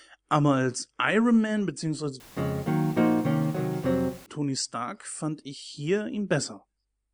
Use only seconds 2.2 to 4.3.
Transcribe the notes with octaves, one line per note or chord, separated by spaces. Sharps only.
F2 C#3 G#3
D#3 F#3 A#3
A#2 F3 A#3 D#4 F#4
C3 D#3 A#3 C#4
C3 D#3 F#3
F2 C3 F#3 C4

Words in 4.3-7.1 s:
Tony Stark fand ich hier ihn besser.